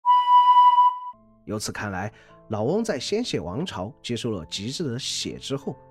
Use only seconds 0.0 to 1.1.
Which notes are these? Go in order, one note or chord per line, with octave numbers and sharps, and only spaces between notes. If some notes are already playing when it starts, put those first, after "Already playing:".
B5